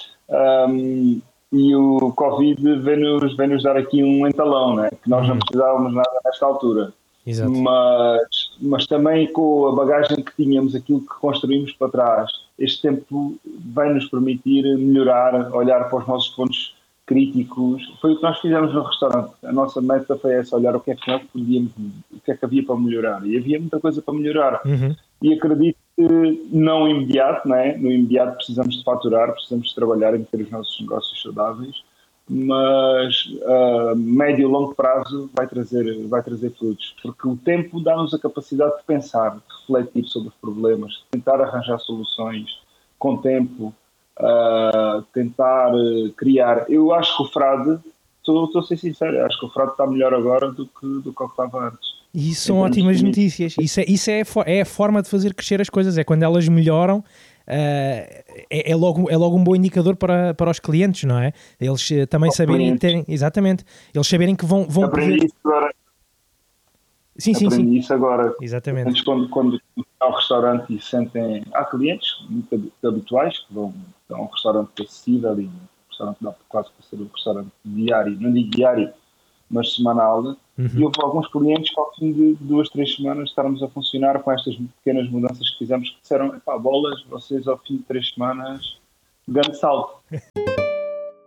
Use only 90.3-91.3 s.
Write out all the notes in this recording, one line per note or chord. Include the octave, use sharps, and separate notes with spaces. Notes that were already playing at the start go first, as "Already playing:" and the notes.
G#4
C5
D5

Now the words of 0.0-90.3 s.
Um, e o Covid vem-nos vem -nos dar aqui um entalão, né? que nós não uhum. precisávamos nada nesta altura. Exato. Mas, mas também com a bagagem que tínhamos, aquilo que construímos para trás, este tempo vai nos permitir melhorar, olhar para os nossos pontos críticos. Foi o que nós fizemos no restaurante. A nossa meta foi essa, olhar o que é que nós podíamos, o que é que havia para melhorar. E havia muita coisa para melhorar. Uhum. E acredito que não imediato, não é? No imediato precisamos de faturar, precisamos de trabalhar em ter os nossos negócios saudáveis mas a uh, médio e longo prazo vai trazer, vai trazer frutos, porque o tempo dá-nos a capacidade de pensar, de refletir sobre os problemas, de tentar arranjar soluções com tempo, uh, tentar uh, criar. Eu acho que o frade, estou, a ser sincero, acho que o frade está melhor agora do que, do que estava antes. E isso são ótimas notícias. Isso, é, isso é, é a forma de fazer crescer as coisas, é quando elas melhoram é, é, logo, é logo um bom indicador para, para os clientes, não é? Eles uh, também saberem terem, exatamente, eles saberem que vão, vão Aprendi poder... isso agora. Sim, sim, Aprendi sim. isso agora. Exatamente. Quando, quando ao restaurante e sentem. Há clientes muito habituais que vão a um restaurante acessível e um restaurante dá quase para ser um restaurante diário, não digo diário, mas semanal. Uhum. E houve alguns clientes que, ao fim de duas, três semanas, estarmos a funcionar com estas pequenas mudanças que fizemos, que disseram: pá, bolas, vocês, ao fim de três semanas, grande salto.